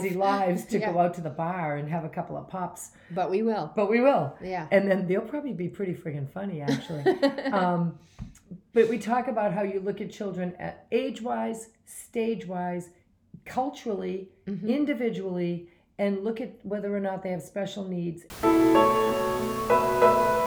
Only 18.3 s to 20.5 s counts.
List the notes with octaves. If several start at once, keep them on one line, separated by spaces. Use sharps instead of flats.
B2 E4 A4
A3 A4 C#5
B2
A3
B2 B4 E5
A3 B4 E5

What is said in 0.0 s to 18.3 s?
busy lives to Yeah. go out to the bar and have a couple of pops. But we will. But we will. Yeah. And then they'll probably be pretty friggin' funny, actually. um, But we talk about how you look at children at age wise, stage wise, culturally, Mm-hmm. individually, and look at whether or not they have special needs.